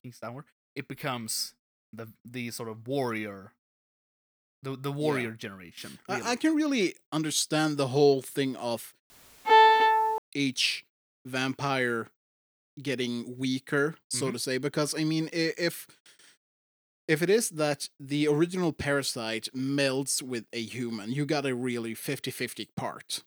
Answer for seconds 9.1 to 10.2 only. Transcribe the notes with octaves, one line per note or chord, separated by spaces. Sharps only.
A4